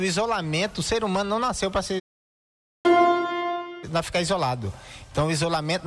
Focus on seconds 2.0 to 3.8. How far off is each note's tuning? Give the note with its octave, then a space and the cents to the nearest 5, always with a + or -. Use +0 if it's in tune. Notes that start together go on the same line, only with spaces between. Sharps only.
F4 -5